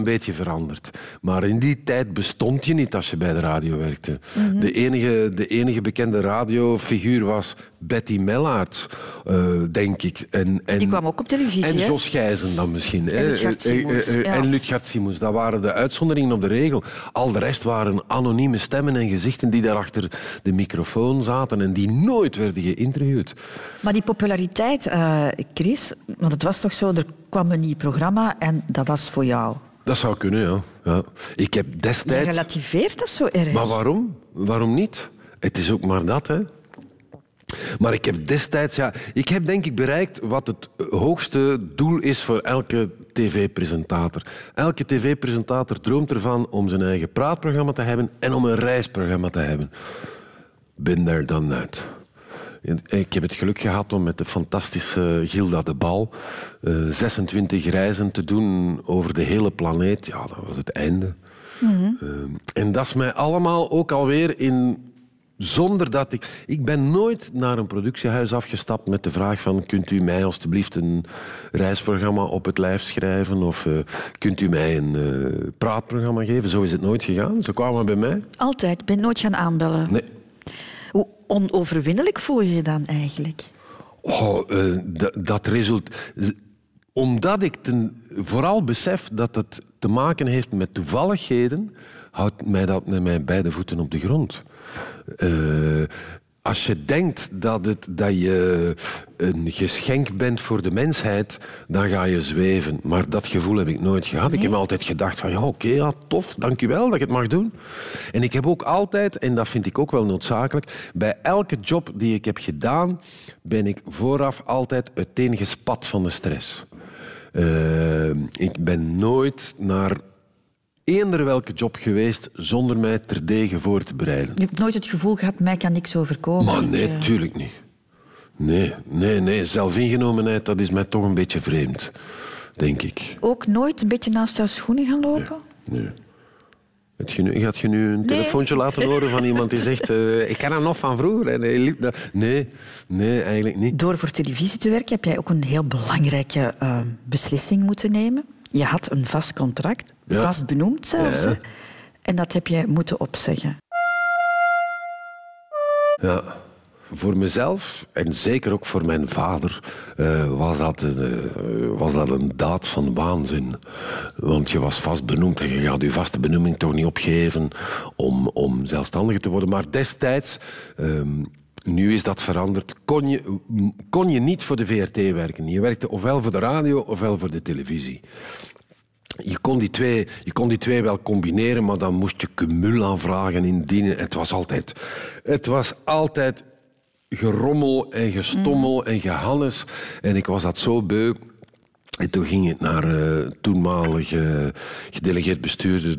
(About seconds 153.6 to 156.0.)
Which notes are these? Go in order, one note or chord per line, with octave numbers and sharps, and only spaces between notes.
F5
F5
D5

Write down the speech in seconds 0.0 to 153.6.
beetje veranderd. Maar in die tijd bestond je niet als je bij de radio werkte. Mhm. de, enige, de enige bekende radiofiguur was Betty Mellaert, eh, denk ik. En, en, Die kwam ook op televisie, En hè? Jos Gijzen dan misschien. En Eh, eh, Simons, eh, ja. En Simons. Dat waren de uitzonderingen op de regel. Al de rest waren anonieme stemmen en gezichten die daar achter de microfoon zaten en die nooit werden geïnterviewd. Maar die populariteit, eh, Chris, want het was toch zo, er kwam een nieuw programma en dat was voor jou. Dat zou kunnen, ja. ja. Ik heb Je destijds... relativeert dat zo erg. Maar waarom? Waarom niet? Het is ook maar dat, hè. Maar ik heb destijds, ja, ik heb denk ik bereikt wat het hoogste doel is voor elke tv-presentator. Elke tv-presentator droomt ervan om zijn eigen praatprogramma te hebben en om een reisprogramma te hebben. Been there, done that. Ik heb het geluk gehad om met de fantastische Gilda de Bal eh, 26 reizen te doen over de hele planeet. Ja, dat was het einde. Ehm, en dat is mij allemaal ook alweer in... Zonder dat ik... Ik ben nooit naar een productiehuis afgestapt met de vraag van... Kunt u mij alstublieft een reisprogramma op het lijf schrijven? Of eh, kunt u mij een eh, praatprogramma geven? Zo is het nooit gegaan. Ze kwamen bij mij. Altijd. Ik ben nooit gaan aanbellen. Nee. Hoe onoverwinnelijk voel je je dan eigenlijk? Oh, eh, dat, dat result... z- Omdat ik ten, vooral besef dat het te maken heeft met toevalligheden, houdt mij dat met mijn beide voeten op de grond. Eh, als je denkt dat, het, dat je een geschenk bent voor de mensheid, dan ga je zweven. Maar dat gevoel heb ik nooit gehad. Ik heb altijd gedacht van, ja, oké, ja, tof, dankjewel dat je het mag doen. En ik heb ook altijd, en dat vind ik ook wel noodzakelijk, bij elke job die ik heb gedaan, ben ik vooraf altijd uiteengespat van de stress. Eh, ik ben nooit naar eender welke job geweest zonder mij terdege voor te bereiden. Je hebt nooit het gevoel gehad, mij kan niks overkomen. Maar nee, eh, tuurlijk niet. Nee, nee, nee. Zelfingenomenheid, dat is mij toch een beetje vreemd, denk ik. Ook nooit een beetje naast jouw schoenen gaan lopen? Nee. Het nu- Gaat je nu een telefoontje laten horen van iemand die zegt... eh, ik ken hem nog van vroeger. En hij liep. Nee, nee, eigenlijk niet. Door voor televisie te werken heb jij ook een heel belangrijke eh, beslissing moeten nemen. Je had een vast contract, Ja. vast benoemd zelfs. Ja. En dat heb jij moeten opzeggen.